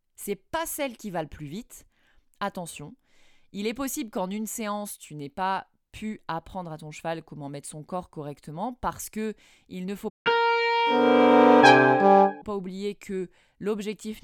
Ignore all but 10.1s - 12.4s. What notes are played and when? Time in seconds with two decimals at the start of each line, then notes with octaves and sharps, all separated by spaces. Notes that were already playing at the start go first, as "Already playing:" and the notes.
10.28 A#4
10.91 D3 B3 C5
11.63 C3 G5 G#5
12.01 G3